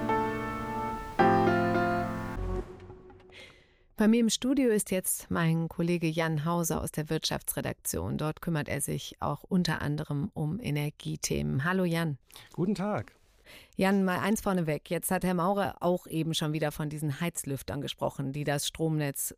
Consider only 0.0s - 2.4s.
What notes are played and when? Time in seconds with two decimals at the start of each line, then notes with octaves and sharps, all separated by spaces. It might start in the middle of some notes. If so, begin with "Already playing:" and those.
Already playing: A#2 A3 D4
0.09 A4
1.19 A2 F3 C4 G4
1.47 F4
1.74 F4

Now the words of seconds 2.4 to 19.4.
Bei mir im Studio ist jetzt mein Kollege Jan Hauser aus der Wirtschaftsredaktion. Dort kümmert er sich auch unter anderem um Energiethemen. Hallo Jan. Guten Tag. Jan, mal eins vorneweg. Jetzt hat Herr Maurer auch eben schon wieder von diesen Heizlüftern gesprochen, die das Stromnetz